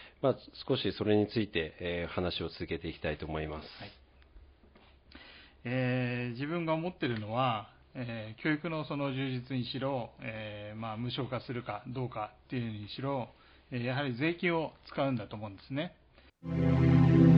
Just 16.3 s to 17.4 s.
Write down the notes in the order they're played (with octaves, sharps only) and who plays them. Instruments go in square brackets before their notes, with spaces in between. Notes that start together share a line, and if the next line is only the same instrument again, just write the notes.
[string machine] E2 C3 E3 C4